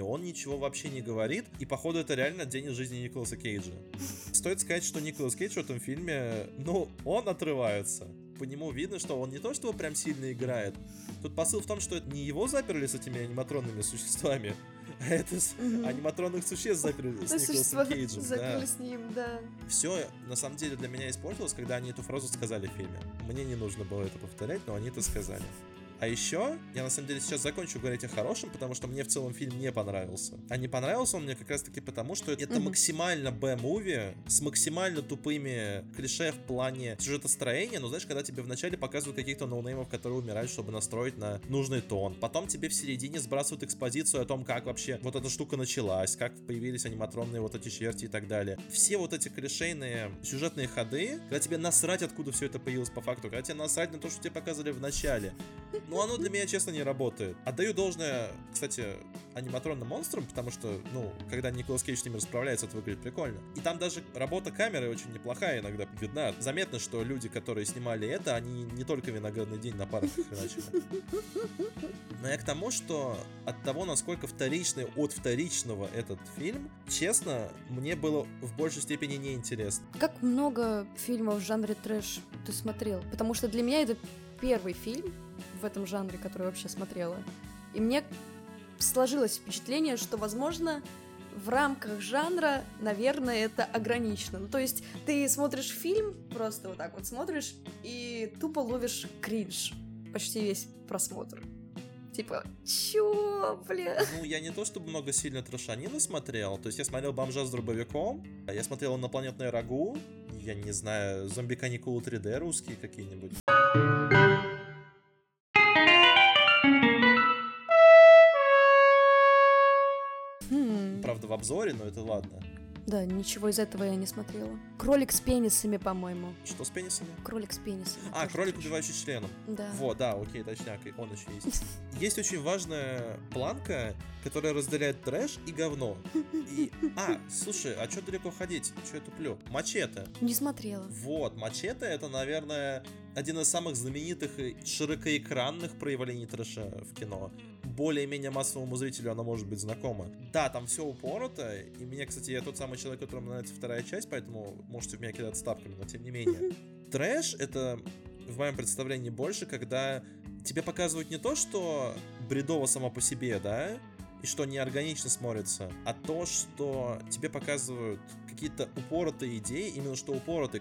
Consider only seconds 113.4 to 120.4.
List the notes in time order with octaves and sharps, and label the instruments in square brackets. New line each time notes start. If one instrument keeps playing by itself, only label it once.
[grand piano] C#5 D#6 F#6
[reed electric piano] A#2 [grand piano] D3
[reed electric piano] D3 G4 G6 [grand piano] G3 F#6 C7
[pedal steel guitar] G#4
D#4
F4
B4
G5
D5
F6
C#4
A#3
B4
E6
[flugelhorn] E5
C#5